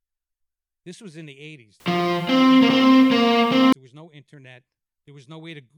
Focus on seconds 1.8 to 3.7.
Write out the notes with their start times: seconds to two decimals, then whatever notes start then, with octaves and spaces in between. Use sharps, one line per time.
1.88 F3
2.29 C4
2.62 A#3
2.70 C4
3.11 A#3
3.52 C4